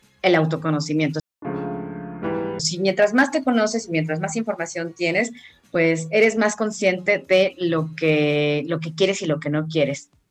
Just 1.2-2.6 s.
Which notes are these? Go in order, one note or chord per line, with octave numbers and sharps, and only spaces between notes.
C#2 C#3 F3 A3 D4
G#2 E3 G3 B3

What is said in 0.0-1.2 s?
el autoconocimiento.